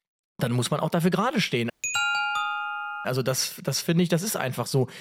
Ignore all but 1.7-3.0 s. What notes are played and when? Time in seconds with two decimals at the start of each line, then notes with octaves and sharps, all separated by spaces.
1.84 D#7
1.94 G#5 F6 F7
2.15 G#5
2.35 D#6